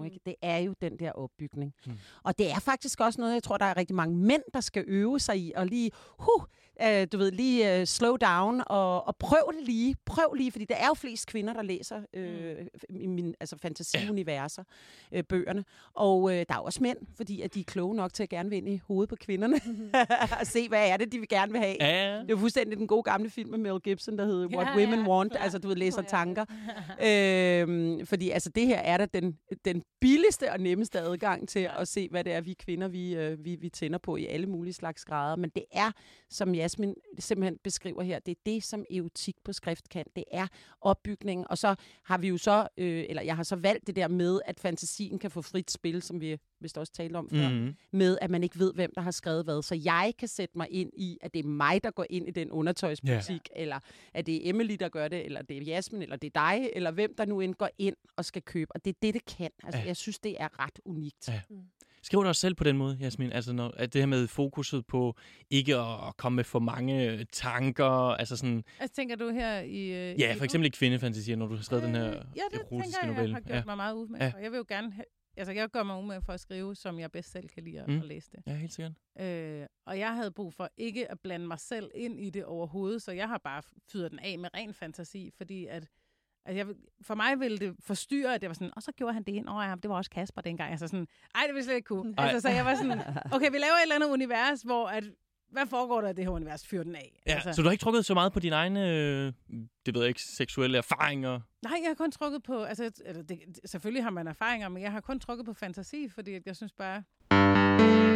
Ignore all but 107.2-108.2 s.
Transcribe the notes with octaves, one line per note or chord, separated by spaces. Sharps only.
G2
G2
A3